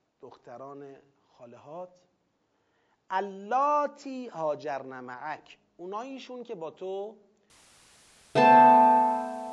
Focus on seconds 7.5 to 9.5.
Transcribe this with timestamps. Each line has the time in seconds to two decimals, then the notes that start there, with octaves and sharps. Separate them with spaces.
8.35 A3 B3 C5 A5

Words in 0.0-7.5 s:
دختران خالهات. اللاتی هاجرن معک. اوناییشون که با تو